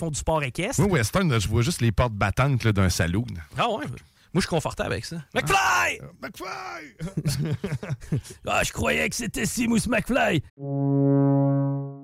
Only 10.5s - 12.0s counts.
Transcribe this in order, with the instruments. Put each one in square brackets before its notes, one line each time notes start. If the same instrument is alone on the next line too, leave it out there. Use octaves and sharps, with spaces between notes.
[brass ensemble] C#3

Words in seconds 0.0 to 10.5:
font du sport équestre. Moi, western, là, je vois juste les portes battantes d'un saloon. Ah ouais. Moi, je suis confortable avec ça. McFly! McFly! ah, je croyais que c'était Simus McFly.